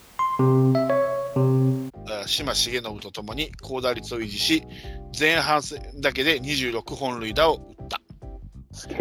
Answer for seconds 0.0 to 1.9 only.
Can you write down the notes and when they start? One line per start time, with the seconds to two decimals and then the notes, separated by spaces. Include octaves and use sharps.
0.19 C6
0.39 C3
0.75 E5
0.90 C#5
1.36 C3